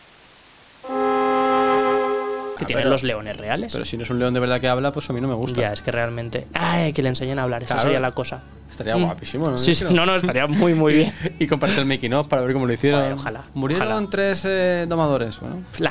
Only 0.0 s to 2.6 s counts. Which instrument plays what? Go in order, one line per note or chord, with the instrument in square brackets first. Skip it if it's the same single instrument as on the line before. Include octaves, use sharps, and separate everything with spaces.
[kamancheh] C4 G#4